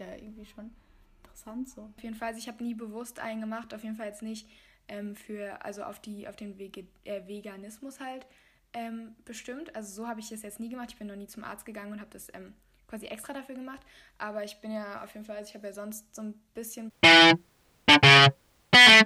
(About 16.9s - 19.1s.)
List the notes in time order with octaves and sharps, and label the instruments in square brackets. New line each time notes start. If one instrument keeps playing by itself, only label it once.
[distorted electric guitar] E3
D3
C#3
B3
A3